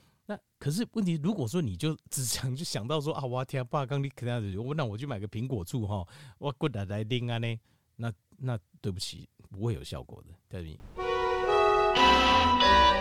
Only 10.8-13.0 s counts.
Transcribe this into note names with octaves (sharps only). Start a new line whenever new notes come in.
F#4 A#4 B4
G#4 E5
C2 B3 C4 B5 E6
E2
C2 G4 B4 C#5 D5 A#5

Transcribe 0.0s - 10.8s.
那可是问题，如果说你就只想就想到说啊，我天，爸刚你可能子，我那我去买个苹果醋哈，我过来来拎啊呢，那那对不起，不会有效果的，对不对？